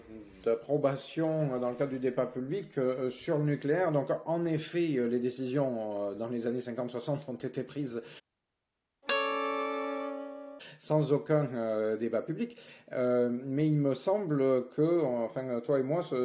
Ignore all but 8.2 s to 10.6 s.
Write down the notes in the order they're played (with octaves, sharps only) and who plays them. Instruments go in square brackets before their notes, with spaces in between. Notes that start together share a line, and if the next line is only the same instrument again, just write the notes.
[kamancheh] C#4 D5 [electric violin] A4 D6 [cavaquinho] C#5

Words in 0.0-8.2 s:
d'approbation dans le cadre du débat public sur le nucléaire. Donc, en effet, les décisions dans les années 50-60 ont été prises